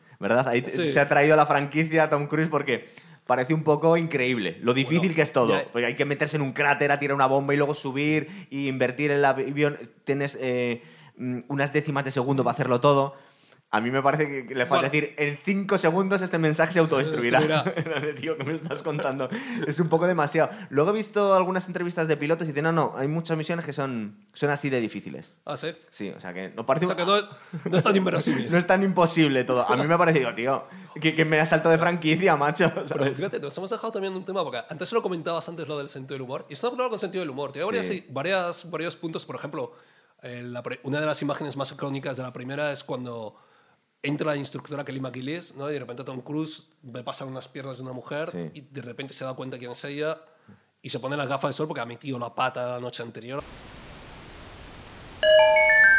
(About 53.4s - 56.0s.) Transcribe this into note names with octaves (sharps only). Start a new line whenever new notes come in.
D#5
A5
C#7
A6
G6